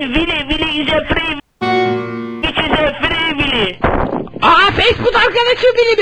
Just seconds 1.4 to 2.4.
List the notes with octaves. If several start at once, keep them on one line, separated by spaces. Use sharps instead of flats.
A#2 F#4
A#2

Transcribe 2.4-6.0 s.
which is a free Willy. Aa Facebook arkadaşım biri